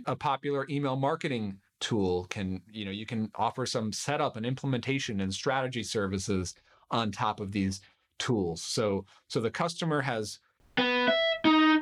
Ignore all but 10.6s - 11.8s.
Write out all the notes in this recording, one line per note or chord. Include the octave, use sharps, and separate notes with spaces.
B3
E5
D#4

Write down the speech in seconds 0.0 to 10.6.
a popular email marketing tool can you know you can offer some setup and implementation and strategy services on top of these tools so so the customer has